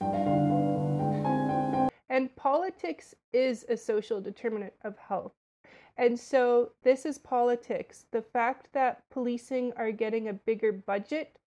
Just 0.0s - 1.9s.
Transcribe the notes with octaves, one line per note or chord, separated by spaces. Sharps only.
G2 G5
F5
D3 F5
B3 F5
D3
G#3 G5
C4 G#5
C4 G5
C4 G5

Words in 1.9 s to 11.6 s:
And politics is a social determinant of health. And so this is politics. The fact that policing are getting a bigger budget